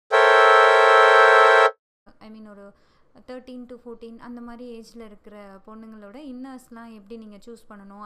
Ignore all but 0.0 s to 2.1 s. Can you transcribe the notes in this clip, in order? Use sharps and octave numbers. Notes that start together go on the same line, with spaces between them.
A4 A#4 C5 C#5 E5 G5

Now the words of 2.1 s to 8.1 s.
ஐ மீன் ஒரு தேர்ட்டீன் டு ஃபோர்டீன் அந்த மாதிரி ஏஜில் இருக்கிற பொண்ணுங்களோட இன்னர்ஸ்லாம் எப்படி நீங்கள் சூஸ் பண்ணணும்?